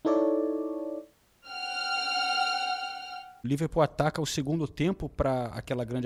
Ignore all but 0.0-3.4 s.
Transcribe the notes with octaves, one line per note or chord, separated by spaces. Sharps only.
D#4 E4 A4 C#5 D5
F#5 G5 F6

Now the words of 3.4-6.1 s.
Liverpool ataca o segundo tempo para aquela grande